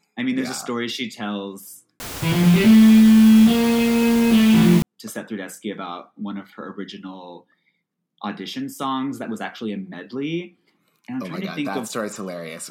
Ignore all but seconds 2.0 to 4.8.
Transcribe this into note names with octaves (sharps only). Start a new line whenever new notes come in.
E3
F3
F3
G3
A3
A#3
A3
E3
F3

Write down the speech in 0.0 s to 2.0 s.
I mean, there's Yeah. a story she tells